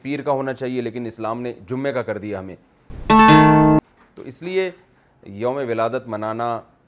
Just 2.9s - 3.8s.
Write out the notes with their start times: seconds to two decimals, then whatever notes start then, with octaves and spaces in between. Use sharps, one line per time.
3.10 A3
3.19 A4
3.28 D#3